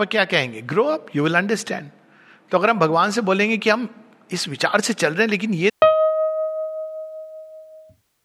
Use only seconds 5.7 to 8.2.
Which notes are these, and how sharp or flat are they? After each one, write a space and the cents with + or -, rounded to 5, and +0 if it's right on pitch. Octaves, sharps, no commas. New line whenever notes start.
D#5 +20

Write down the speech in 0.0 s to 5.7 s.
क्या कहेंगे? Grow up you will understand तो अगर हम भगवान से बोलेंगे कि हम इस विचार से चल रहे हैं लेकिन ये